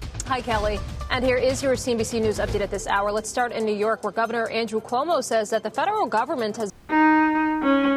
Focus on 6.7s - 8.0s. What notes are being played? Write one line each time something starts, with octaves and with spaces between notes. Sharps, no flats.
D#4
C#4